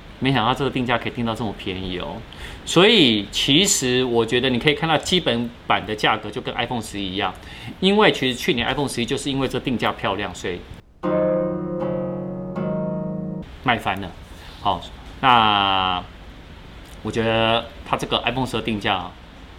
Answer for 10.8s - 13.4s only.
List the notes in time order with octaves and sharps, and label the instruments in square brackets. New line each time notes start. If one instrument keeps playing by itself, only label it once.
[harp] F2 D#3 F#3 C4 D#4
D#2 C#3 F#3
G#2 D#3 F#3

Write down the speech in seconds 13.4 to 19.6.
卖翻了。好，那。我觉得它这个 iPhone 十二定价